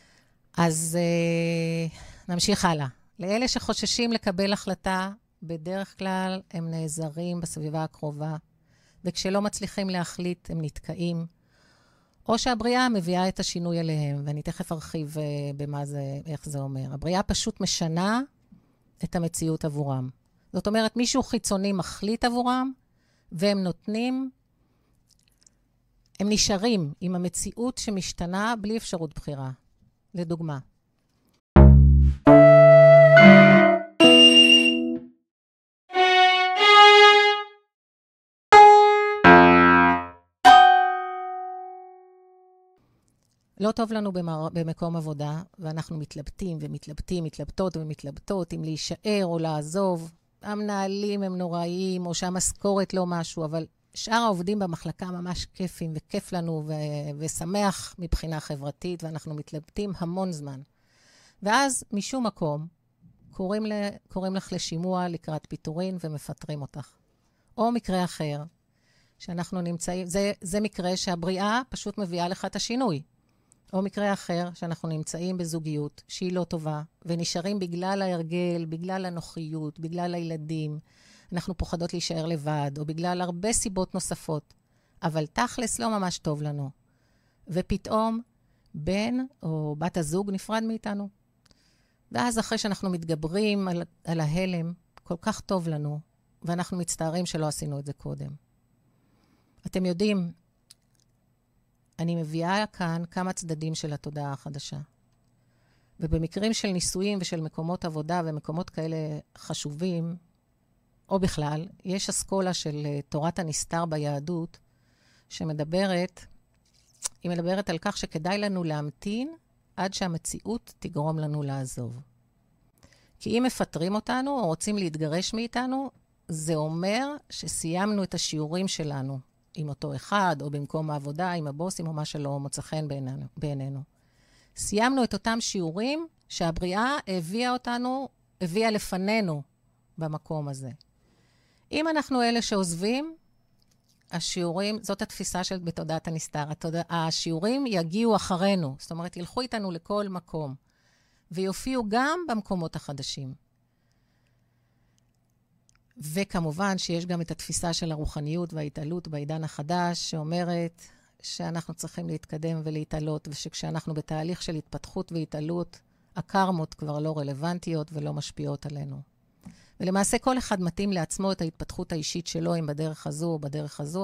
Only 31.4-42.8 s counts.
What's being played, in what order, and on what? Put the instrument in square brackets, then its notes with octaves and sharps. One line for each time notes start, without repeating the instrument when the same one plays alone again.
[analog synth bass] C#2
[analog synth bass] D3 [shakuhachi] E5
[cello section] G3 D#4 F4 [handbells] F#6 C7
[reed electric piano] B3 E4 [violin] F7
[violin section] F#4
G#4
[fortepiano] G#4
F2
[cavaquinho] F#4 G5 A#5 D#6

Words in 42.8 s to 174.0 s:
לא טוב לנו במר... במקום עבודה, ואנחנו מתלבטים ומתלבטים, מתלבטות ומתלבטות אם להישאר או לעזוב. המנהלים הם נוראיים, או שהמשכורת לא משהו, אבל שאר העובדים במחלקה ממש כיפים, וכיף לנו ו... ושמח מבחינה חברתית, ואנחנו מתלבטים המון זמן. ואז, משום מקום, קוראים, ל... קוראים לך לשימוע לקראת פיטורין ומפטרים אותך. או מקרה אחר, שאנחנו נמצאים, זה, זה מקרה שהבריאה פשוט מביאה לך את השינוי. או מקרה אחר, שאנחנו נמצאים בזוגיות שהיא לא טובה, ונשארים בגלל ההרגל, בגלל הנוחיות, בגלל הילדים, אנחנו פוחדות להישאר לבד, או בגלל הרבה סיבות נוספות, אבל תכלס לא ממש טוב לנו. ופתאום בן או בת הזוג נפרד מאיתנו. ואז אחרי שאנחנו מתגברים על, על ההלם, כל כך טוב לנו, ואנחנו מצטערים שלא עשינו את זה קודם. אתם יודעים, אני מביאה כאן כמה צדדים של התודעה החדשה. ובמקרים של נישואים ושל מקומות עבודה ומקומות כאלה חשובים, או בכלל, יש אסכולה של אה, תורת הנסתר ביהדות, שמדברת, היא מדברת על כך שכדאי לנו להמתין עד שהמציאות תגרום לנו לעזוב. כי אם מפטרים אותנו או רוצים להתגרש מאיתנו, זה אומר שסיימנו את השיעורים שלנו עם אותו אחד, או במקום העבודה, עם הבוסים, או מה שלא מוצא חן בעינינו. בעינינו. סיימנו את אותם שיעורים שהבריאה הביאה אותנו, הביאה לפנינו במקום הזה. אם אנחנו אלה שעוזבים, השיעורים, זאת התפיסה של בתודעת הנסתר. התוד... השיעורים יגיעו אחרינו, זאת אומרת, ילכו איתנו לכל מקום, ויופיעו גם במקומות החדשים. וכמובן שיש גם את התפיסה של הרוחניות וההתעלות בעידן החדש, שאומרת שאנחנו צריכים להתקדם ולהתעלות, ושכשאנחנו בתהליך של התפתחות והתעלות, הקרמות כבר לא רלוונטיות ולא משפיעות עלינו. ולמעשה כל אחד מתאים לעצמו את ההתפתחות האישית שלו, אם בדרך הזו או בדרך הזו,